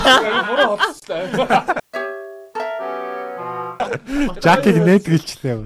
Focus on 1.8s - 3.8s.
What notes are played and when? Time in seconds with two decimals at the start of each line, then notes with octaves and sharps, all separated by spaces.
1.93 G4 C#5 E5
2.55 A4 A#4 E5
2.79 F#3 B3 C#4 G4
3.38 B2 F3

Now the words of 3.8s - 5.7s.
Жакиг нээдгэлчлээ.